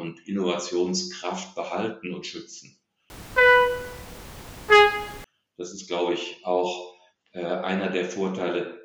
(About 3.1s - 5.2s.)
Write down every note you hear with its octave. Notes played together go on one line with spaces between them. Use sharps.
B4
G#4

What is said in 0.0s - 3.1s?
und Innovationskraft behalten und schützen.